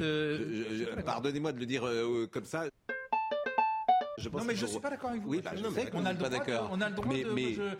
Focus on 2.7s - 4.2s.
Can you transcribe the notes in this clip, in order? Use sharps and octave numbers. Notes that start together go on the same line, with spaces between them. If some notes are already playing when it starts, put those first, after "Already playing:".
C5
A5
D5
C5
A5
F#5
D5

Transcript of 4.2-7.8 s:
Je pense Non, mais je faut- suis pas d'accord avec vous. Oui, bah, je Non, sais mais que on vous a le pas droit de- on a le droit mais, de- mais je-